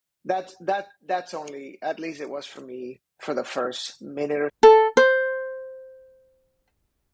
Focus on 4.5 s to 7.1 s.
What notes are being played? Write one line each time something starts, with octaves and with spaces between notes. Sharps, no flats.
A4
C5